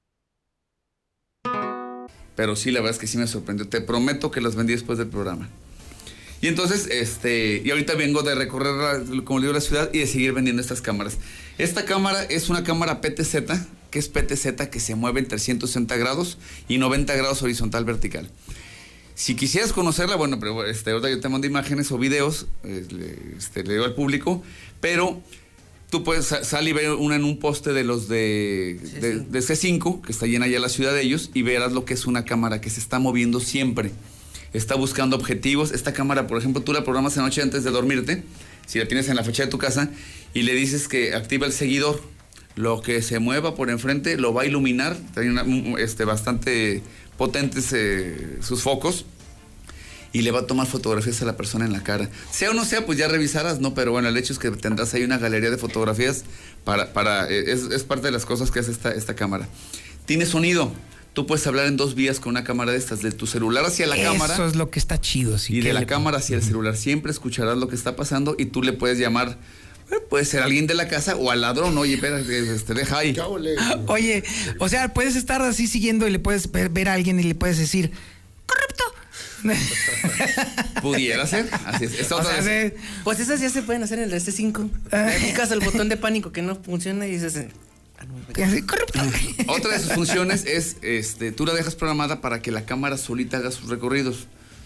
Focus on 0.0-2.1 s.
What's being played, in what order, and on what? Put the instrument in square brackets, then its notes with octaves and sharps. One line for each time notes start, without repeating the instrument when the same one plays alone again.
[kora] B3
G#3
F#4